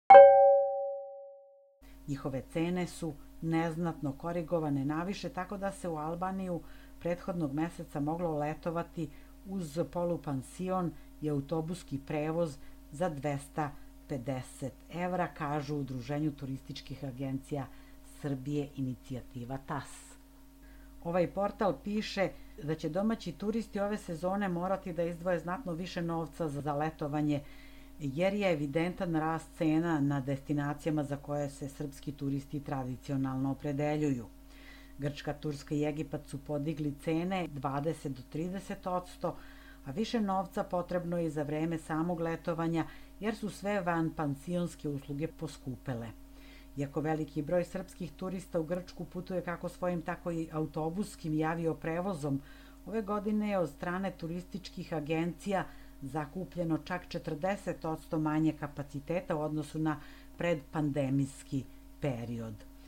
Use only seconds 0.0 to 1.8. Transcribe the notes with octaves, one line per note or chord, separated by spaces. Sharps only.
C#5 G5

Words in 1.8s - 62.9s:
Njihove cene su neznatno korigovane naviše, tako da se u Albaniju prethodnog meseca moglo letovati uz polupansion i autobuski prevoz za 200 50 evra, kažu u Udruženju turističkih agencija Srbije inicijativa TAS. Ovaj portal piše da će domaći turisti ove sezone morati da izdvoje znatno više novca za letovanje, jer je evidentan rast cena na destinacijama za koje se srpski turisti tradicionalno opredeljuju. Grčka, Turska i Egipat su podigli cene 20 do 30 odsto, a više novca potrebno je za vreme samog letovanja jer su sve van pansionske usluge poskupele. Iako veliki broj srpskih turista u Grčku putuje kako svojim tako i autobuskim i avioprevozom, ove godine je od strane turističkih agencija zakupljeno čak 40% manje kapaciteta u odnosu na predpandemijski period.